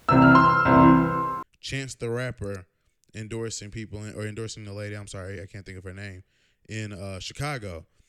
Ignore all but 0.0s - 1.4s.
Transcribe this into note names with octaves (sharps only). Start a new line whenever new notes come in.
C2 C3 E3 E6
F6
C6 E6
C2 C3 E3